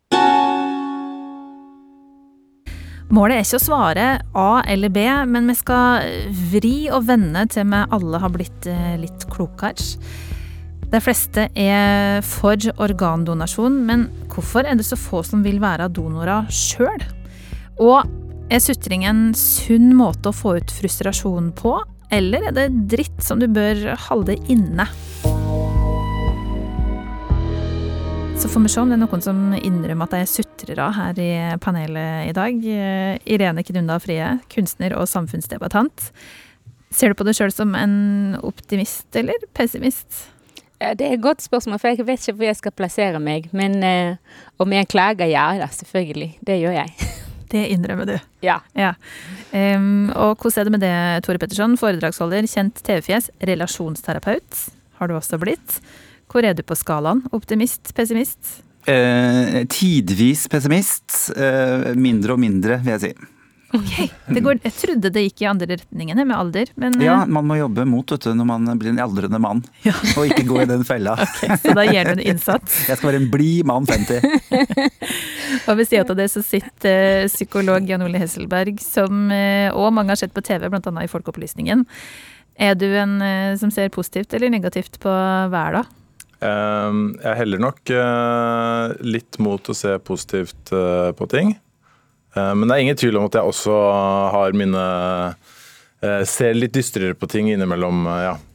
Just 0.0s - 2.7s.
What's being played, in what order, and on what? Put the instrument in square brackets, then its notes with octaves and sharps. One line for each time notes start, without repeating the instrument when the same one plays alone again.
[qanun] C#4 F#4 A5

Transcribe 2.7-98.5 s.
Målet er ikke å svare A eller B, men vi skal vri og vende til vi alle har blitt eh, litt klokere. De fleste er for organdonasjon, men hvorfor er det så få som vil være donorer sjøl? Og er sutring en sunn måte å få ut frustrasjon på, eller er det dritt som du bør holde inne? Så får vi se om det er noen som innrømmer at de er sutrere her i panelet i dag. Irene Knunda Frie, kunstner og samfunnsdebattant. Ser du på deg sjøl som en optimist eller pessimist? Ja, det er et godt spørsmål, for jeg vet ikke hvor jeg skal plassere meg. Men eh, om jeg klager, ja da, selvfølgelig. Det gjør jeg. Det innrømmer du. Ja. ja. Um, og hvordan er det med det, Tore Petterson, foredragsholder, kjent TV-fjes, relasjonsterapeut har du også blitt. Hvor er du på skalaen? Optimist, pessimist? Eh, tidvis pessimist. Eh, mindre og mindre, vil jeg si. Ok, går, Jeg trodde det gikk i andre retningene med alder, men Ja, eh, man må jobbe mot vet du, når man blir en aldrende mann. Ja. Og ikke gå i den fella. ok, Så da gir du en innsats. Jeg skal være en blid mann 50. Og ved siden av det så sitter eh, psykolog Jan Ole Hesselberg, som òg mange har sett på TV, bl.a. i Folkeopplysningen. Er du en eh, som ser positivt eller negativt på verden? Ehm, Jeg heller nok eh, litt mot å se positivt eh, på ting. Eh, Men det er ingen tvil om at jeg også har mine eh, Ser litt dystrere på ting innimellom, eh, ja.